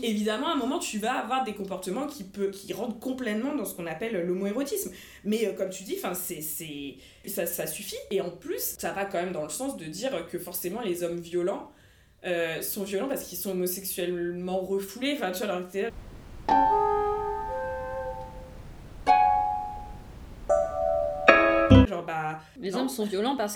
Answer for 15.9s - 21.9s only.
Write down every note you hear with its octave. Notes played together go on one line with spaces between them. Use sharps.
C#4 G5 A5
G#4
C5
C#5 F#5 G#5
D5 E5 F#5
E4 G#4 C#5 D#5
C2 G2 C4 E4 B4